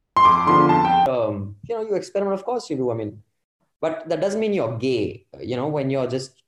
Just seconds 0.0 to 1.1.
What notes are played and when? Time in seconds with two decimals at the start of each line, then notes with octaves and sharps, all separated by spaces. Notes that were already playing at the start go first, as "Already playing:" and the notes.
0.17 C6
0.25 F2 D6
0.47 D3 F3 B3 C6
0.69 F2 A5
0.85 G5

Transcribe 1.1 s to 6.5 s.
um, you know, you experiment. Of course, you do. I mean, but that doesn't mean you're gay. You know, when you're just